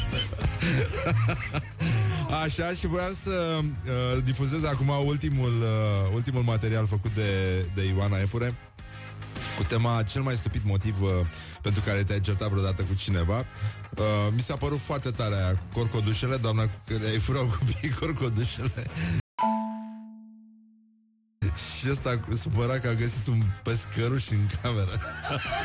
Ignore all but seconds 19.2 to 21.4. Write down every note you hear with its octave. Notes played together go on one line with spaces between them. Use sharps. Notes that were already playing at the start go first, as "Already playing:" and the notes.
A3 A5 B5